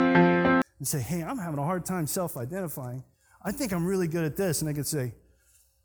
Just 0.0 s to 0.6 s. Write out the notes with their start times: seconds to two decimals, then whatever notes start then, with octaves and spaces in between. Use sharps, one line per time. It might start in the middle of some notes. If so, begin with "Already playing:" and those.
Already playing: F3 C4
0.15 F3
0.45 C4